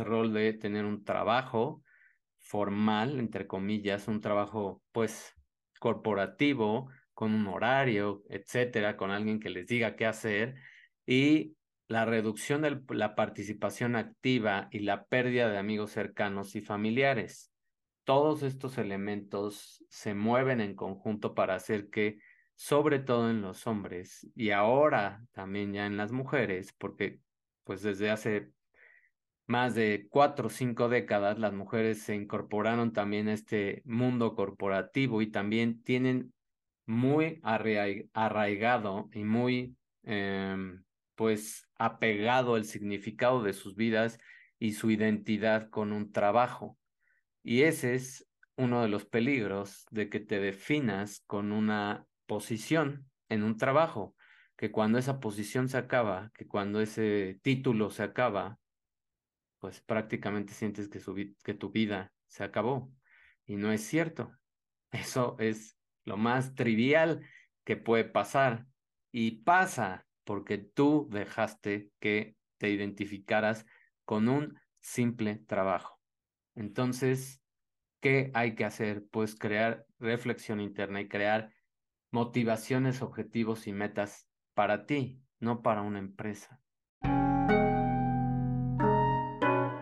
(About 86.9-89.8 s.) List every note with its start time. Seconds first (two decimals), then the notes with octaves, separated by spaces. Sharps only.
87.04 F1 C3 C#4 G5
87.49 G#3 B3 F#5
88.80 G#3 D4 A#5
89.42 B2 C#4 D4 B4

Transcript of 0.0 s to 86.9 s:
rol de tener un trabajo formal, entre comillas, un trabajo pues corporativo, con un horario, etcétera, con alguien que les diga qué hacer, y la reducción de la participación activa y la pérdida de amigos cercanos y familiares. Todos estos elementos se mueven en conjunto para hacer que, sobre todo en los hombres y ahora también ya en las mujeres, porque pues desde hace más de cuatro o cinco décadas, las mujeres se incorporaron también a este mundo corporativo y también tienen muy arraigado y muy, em, pues, apegado el significado de sus vidas y su identidad con un trabajo. Y ese es uno de los peligros de que te definas con una posición en un trabajo, que cuando esa posición se acaba, que cuando ese título se acaba, pues prácticamente sientes que, que tu vida se acabó. Y no es cierto. Eso es lo más trivial que puede pasar. Y pasa porque tú dejaste que te identificaras con un simple trabajo. Entonces, ¿qué hay que hacer? Pues crear reflexión interna y crear motivaciones, objetivos y metas para ti, no para una empresa.